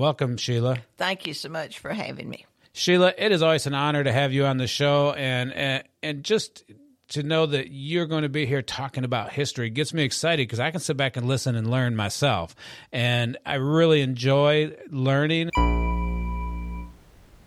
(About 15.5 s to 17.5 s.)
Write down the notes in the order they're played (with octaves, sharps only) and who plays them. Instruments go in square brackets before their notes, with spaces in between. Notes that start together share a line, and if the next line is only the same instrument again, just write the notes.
[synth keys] A#1 B5 D7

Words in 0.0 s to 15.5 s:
Welcome, Sheila. Thank you so much for having me. Sheila, it is always an honor to have you on the show, and and, and just to know that you're going to be here talking about history gets me excited because I can sit back and listen and learn myself, and I really enjoy learning.